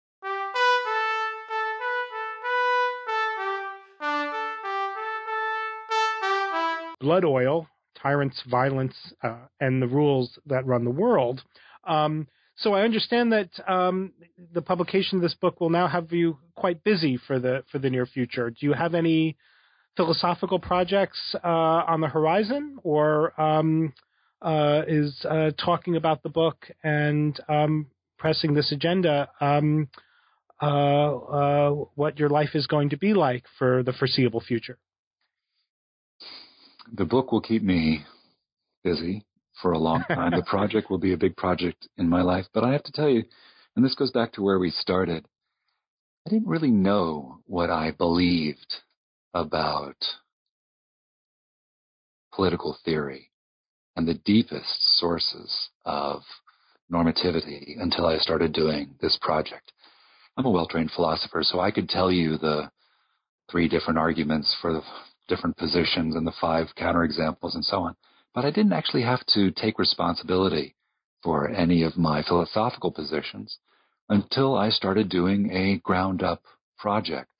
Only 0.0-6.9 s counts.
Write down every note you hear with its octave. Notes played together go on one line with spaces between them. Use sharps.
G4
B4
A4
A4
B4
A4
B4
A4
G4
D4
A4
G4
A4
A4
A4
G4
E4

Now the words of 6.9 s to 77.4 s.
Blood Oil Tyrants, Violence, uh, and the Rules That Run the World. Um, so I understand that um, the publication of this book will now have you quite busy for the for the near future. Do you have any philosophical projects uh, on the horizon, or um, uh, is uh, talking about the book and um, pressing this agenda, um, uh, uh, what your life is going to be like for the foreseeable future. The book will keep me busy for a long time. the project will be a big project in my life, but I have to tell you, and this goes back to where we started. I didn't really know what I believed about political theory and the deepest sources of normativity until I started doing this project. I'm a well-trained philosopher, so I could tell you the three different arguments for the different positions and the five counterexamples and so on. But I didn't actually have to take responsibility for any of my philosophical positions until I started doing a ground up project.